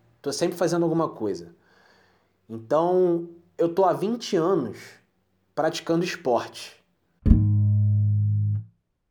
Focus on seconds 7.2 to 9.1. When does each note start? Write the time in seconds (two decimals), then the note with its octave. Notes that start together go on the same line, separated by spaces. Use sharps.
7.26 G#2 D#3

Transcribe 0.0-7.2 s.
Tô sempre fazendo alguma coisa. Então eu tô há 20 anos praticando esporte,